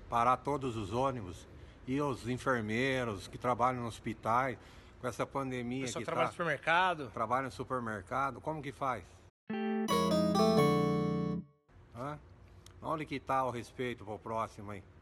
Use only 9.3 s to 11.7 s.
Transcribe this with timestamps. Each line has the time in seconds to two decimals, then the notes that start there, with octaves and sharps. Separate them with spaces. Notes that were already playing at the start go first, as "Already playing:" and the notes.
9.50 A3 G4
9.88 F2 G#3 E4 A#4 C#5 B5
10.11 D#4
10.35 A3 G4
10.57 D3 C#6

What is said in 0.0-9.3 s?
Parar todos os ônibus e os enfermeiros que trabalham no hospitais, com essa pandemia que trabalha tá, no supermercado. trabalha no supermercado, como que faz?